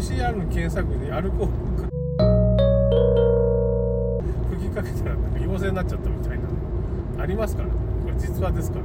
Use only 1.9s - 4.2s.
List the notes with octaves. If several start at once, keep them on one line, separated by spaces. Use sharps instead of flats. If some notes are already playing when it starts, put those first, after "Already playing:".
Already playing: C#2 C#3 E3 B4
A#1 A#2 F#3 D#5
C#5
A#4
B4
A#4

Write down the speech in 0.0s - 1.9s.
PCR の検索にアルコール